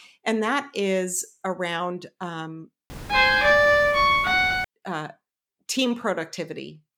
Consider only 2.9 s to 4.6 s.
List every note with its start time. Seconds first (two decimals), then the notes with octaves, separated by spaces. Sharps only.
3.10 C5 G#5
3.43 D5
3.95 C#6
4.25 F#5